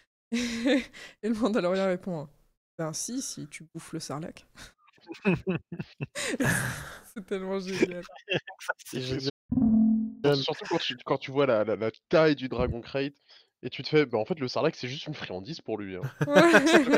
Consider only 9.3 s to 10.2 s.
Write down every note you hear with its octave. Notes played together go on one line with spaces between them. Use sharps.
A3 B3 C4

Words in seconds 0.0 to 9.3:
Et le Mandalorien répond Ben si, si tu bouffes le Sarlac. c'est tellement génial. C'est.